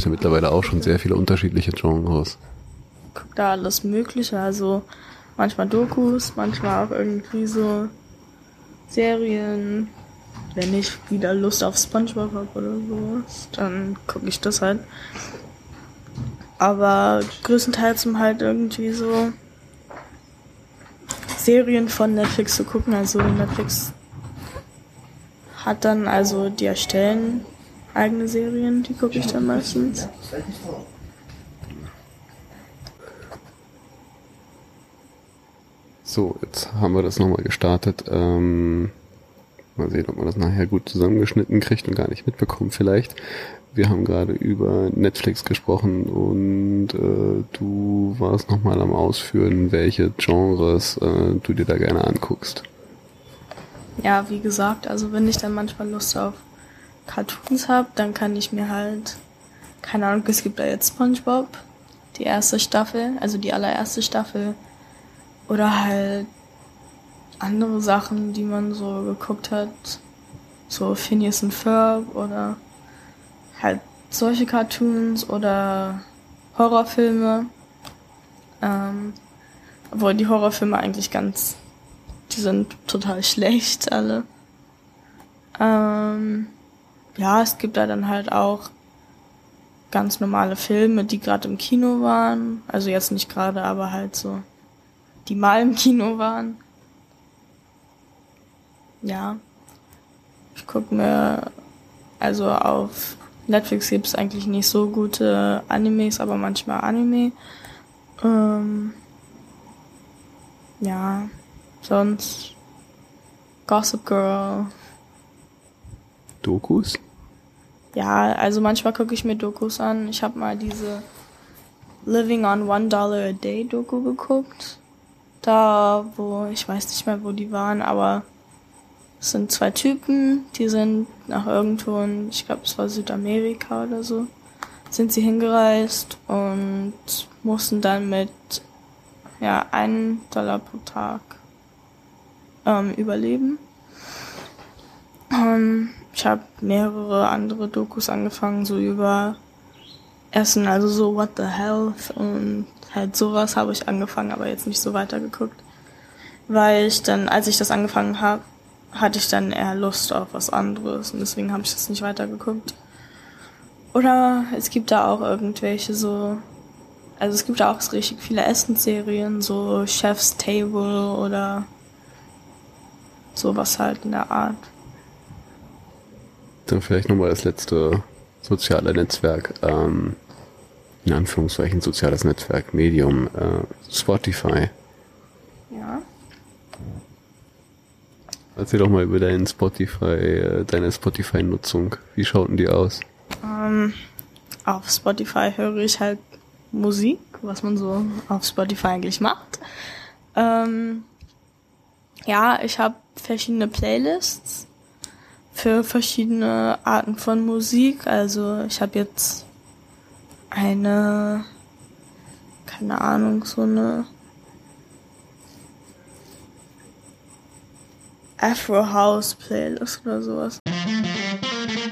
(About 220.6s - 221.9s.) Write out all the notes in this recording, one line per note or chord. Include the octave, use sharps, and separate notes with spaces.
E3
F3
A3
F3
A3
G3
C4
A#3
A3
A#3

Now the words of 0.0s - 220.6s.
ja mittlerweile auch schon sehr viele unterschiedliche Genres. Guck da alles Mögliche, also manchmal Dokus, manchmal auch irgendwie so Serien. Wenn ich wieder Lust auf Spongebob habe oder sowas, dann gucke ich das halt. Aber größtenteils um halt irgendwie so Serien von Netflix zu gucken. Also Netflix hat dann also, die erstellen eigene Serien, die gucke ich dann meistens. So, jetzt haben wir das nochmal gestartet. Ähm, mal sehen, ob man das nachher gut zusammengeschnitten kriegt und gar nicht mitbekommt vielleicht. Wir haben gerade über Netflix gesprochen und äh, du warst nochmal am Ausführen, welche Genres äh, du dir da gerne anguckst. Ja, wie gesagt, also wenn ich dann manchmal Lust auf Cartoons habe, dann kann ich mir halt, keine Ahnung, es gibt da jetzt SpongeBob, die erste Staffel, also die allererste Staffel, oder halt andere Sachen, die man so geguckt hat, so Phineas und Ferb oder halt solche Cartoons oder Horrorfilme. Ähm, obwohl die Horrorfilme eigentlich ganz, die sind total schlecht alle. Ähm, ja, es gibt da dann halt auch ganz normale Filme, die gerade im Kino waren. Also jetzt nicht gerade, aber halt so, die mal im Kino waren. Ja. Ich guck mir also auf Netflix gibt es eigentlich nicht so gute Animes, aber manchmal Anime. Ähm, ja, sonst Gossip Girl. Dokus? Ja, also manchmal gucke ich mir Dokus an. Ich habe mal diese Living on One Dollar a Day Doku geguckt. Da, wo, ich weiß nicht mehr, wo die waren, aber es sind zwei Typen, die sind nach irgendwo in, ich glaube, es war Südamerika oder so, sind sie hingereist und mussten dann mit ja, einen Dollar pro Tag ähm, überleben. Ähm, ich habe mehrere andere Dokus angefangen, so über Essen, also so What the Health und halt sowas habe ich angefangen, aber jetzt nicht so weitergeguckt. Weil ich dann, als ich das angefangen habe, hatte ich dann eher Lust auf was anderes und deswegen habe ich das nicht weitergeguckt. Oder es gibt da auch irgendwelche so, also es gibt da auch richtig viele Essensserien, so Chef's Table oder sowas halt in der Art. Dann vielleicht nochmal das letzte soziale Netzwerk, ähm, in Anführungszeichen soziales Netzwerk, Medium, äh, Spotify. Ja. Erzähl doch mal über deinen Spotify, äh, deine Spotify-Nutzung. Wie schaut denn die aus? Ähm, auf Spotify höre ich halt Musik, was man so auf Spotify eigentlich macht. Ähm, ja, ich habe verschiedene Playlists für verschiedene Arten von Musik. Also ich habe jetzt eine, keine Ahnung, so eine Afro House Playlist oder sowas